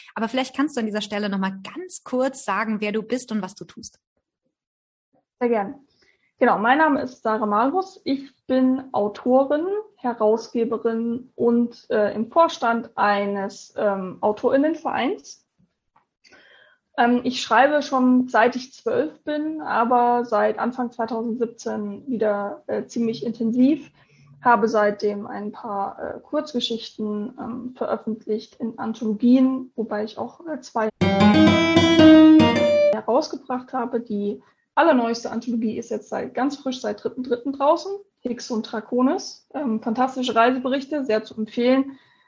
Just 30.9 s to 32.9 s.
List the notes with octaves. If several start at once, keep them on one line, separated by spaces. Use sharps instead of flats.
G3
G#3
D#4
E4
E4
D#4
A#3
D5